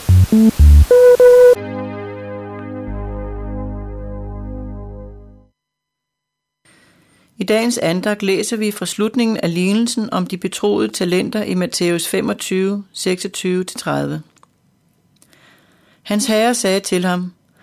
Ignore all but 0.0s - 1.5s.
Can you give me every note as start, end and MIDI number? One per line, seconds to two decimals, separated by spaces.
0.09 0.24 42
0.32 0.49 57
0.59 0.82 38
0.91 1.15 71
1.20 1.53 71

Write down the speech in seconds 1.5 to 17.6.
I dagens andagt læser vi fra slutningen af lignelsen om de betroede talenter i Matthæus 25, 26-30. Hans herre sagde til ham,